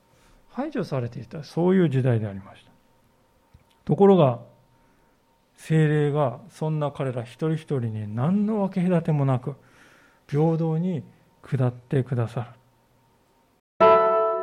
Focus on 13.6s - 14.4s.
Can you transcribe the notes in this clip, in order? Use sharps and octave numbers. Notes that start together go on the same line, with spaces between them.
F#4 A4 E5 B5